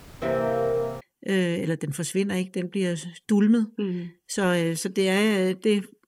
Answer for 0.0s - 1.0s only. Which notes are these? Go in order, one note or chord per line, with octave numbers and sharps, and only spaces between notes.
C3 E3 A#3 C4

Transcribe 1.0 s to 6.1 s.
Øh, eller den forsvinder ikke, den bliver dulmet. Mm. Så, øh, så det er øh, det.